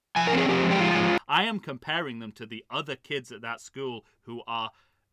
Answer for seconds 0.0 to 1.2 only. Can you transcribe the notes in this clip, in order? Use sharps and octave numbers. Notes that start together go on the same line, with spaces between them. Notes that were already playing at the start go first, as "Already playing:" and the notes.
F3 G#5
A#4
C4 G#4
F3 G4
G#3
G4
F3 F4
G#3